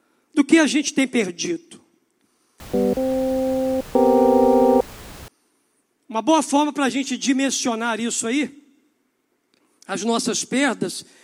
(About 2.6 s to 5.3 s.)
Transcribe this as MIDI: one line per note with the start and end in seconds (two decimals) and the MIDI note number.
2.73 2.93 55
2.73 2.93 59
2.97 3.80 60
3.95 4.80 59
3.95 4.80 60
3.95 4.80 67
3.95 4.80 70